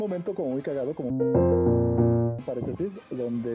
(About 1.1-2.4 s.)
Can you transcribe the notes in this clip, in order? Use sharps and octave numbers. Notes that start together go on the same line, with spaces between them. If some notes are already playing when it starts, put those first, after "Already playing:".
Already playing: C3
A#4
F2 C5
A#4
A#2
A#2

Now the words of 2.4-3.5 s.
un paréntesis, donde